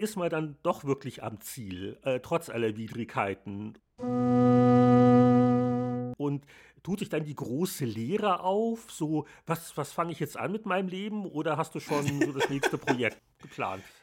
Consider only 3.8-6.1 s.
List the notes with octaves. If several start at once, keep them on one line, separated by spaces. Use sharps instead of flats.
B2 B3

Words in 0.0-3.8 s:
ist man dann doch wirklich am Ziel, äh, trotz aller Widrigkeiten.